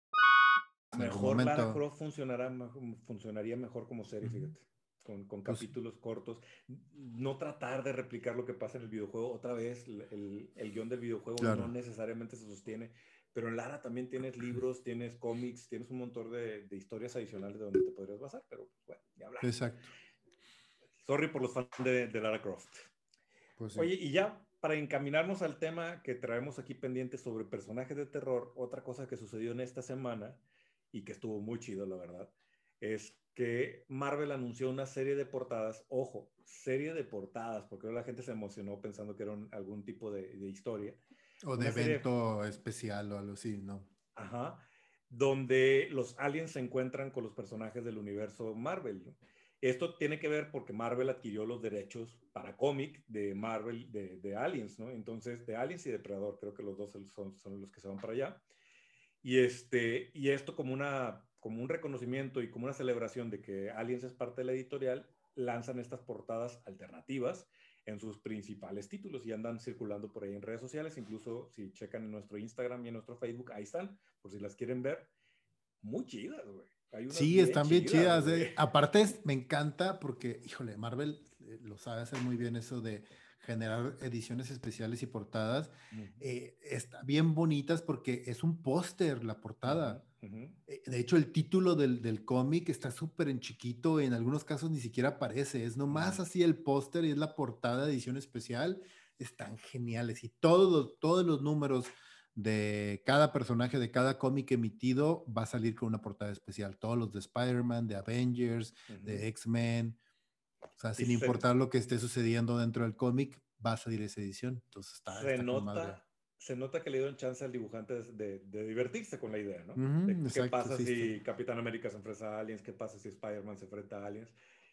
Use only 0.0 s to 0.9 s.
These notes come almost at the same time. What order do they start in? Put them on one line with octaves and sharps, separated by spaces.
D#6 F#6 C#6